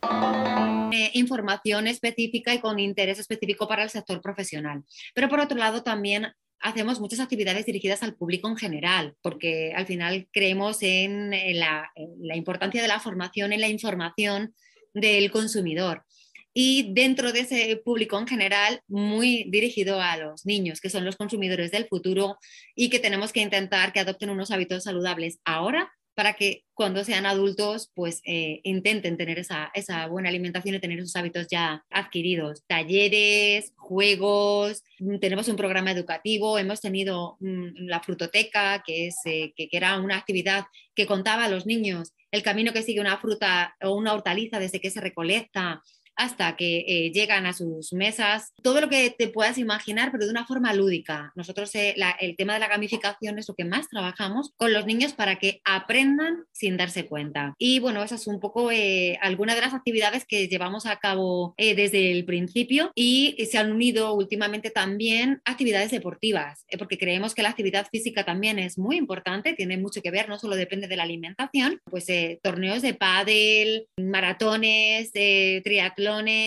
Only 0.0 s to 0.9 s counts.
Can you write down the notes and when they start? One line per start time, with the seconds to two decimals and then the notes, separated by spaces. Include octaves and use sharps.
0.03 A#3
0.10 A2 B3
0.22 C4
0.33 A2 C4
0.45 B3
0.56 A2 A3